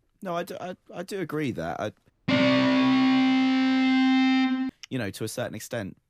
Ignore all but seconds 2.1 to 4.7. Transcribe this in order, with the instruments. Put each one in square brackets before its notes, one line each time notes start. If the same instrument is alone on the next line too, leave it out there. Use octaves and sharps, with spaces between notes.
[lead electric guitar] C4 D5